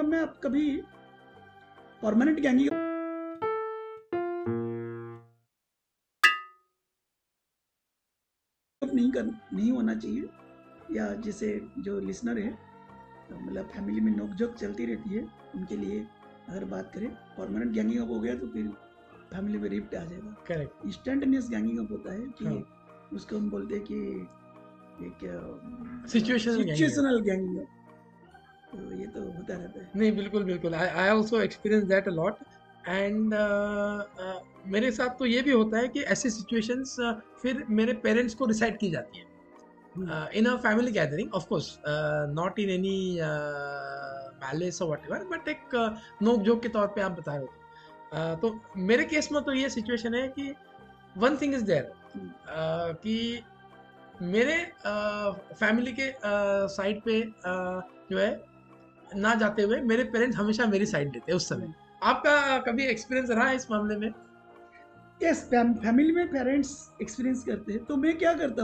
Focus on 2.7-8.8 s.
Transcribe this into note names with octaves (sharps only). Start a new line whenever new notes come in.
E4
A4
F4
A#2
D#6 G#6 A6 B6 E7 F7